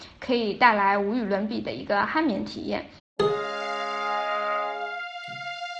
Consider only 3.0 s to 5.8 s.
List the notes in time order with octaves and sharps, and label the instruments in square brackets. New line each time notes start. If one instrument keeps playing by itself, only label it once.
[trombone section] G#3 C#4 [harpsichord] G#4 [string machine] F5